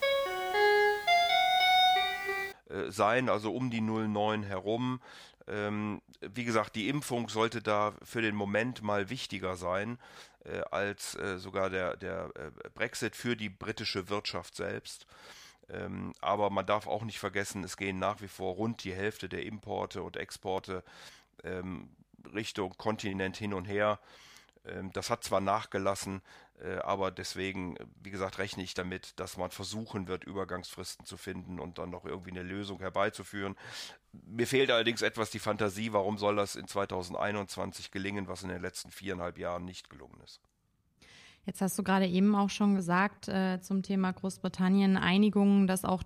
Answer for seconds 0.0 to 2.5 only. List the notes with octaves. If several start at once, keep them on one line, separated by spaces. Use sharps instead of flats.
C#5
F#4
G#4
F5
F#5
F#5
G4
G4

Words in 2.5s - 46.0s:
äh, sein, also um die 09 herum. Ähm, wie gesagt, die Impfung sollte da für den Moment mal wichtiger sein äh, als äh, sogar der, der äh, Brexit für die britische Wirtschaft selbst. Ähm, aber man darf auch nicht vergessen, es gehen nach wie vor rund die Hälfte der Importe und Exporte ähm, Richtung Kontinent hin und her. Ähm, das hat zwar nachgelassen, äh, aber deswegen, wie gesagt, rechne ich damit, dass man versuchen wird, Übergangsfristen zu finden und dann noch irgendwie eine Lösung herbeizuführen. Mir fehlt allerdings etwas die Fantasie, warum soll das in 2021 gelingen, was in den letzten viereinhalb Jahren nicht gelungen ist. Jetzt hast du gerade eben auch schon gesagt äh, zum Thema Großbritannien Einigungen, dass auch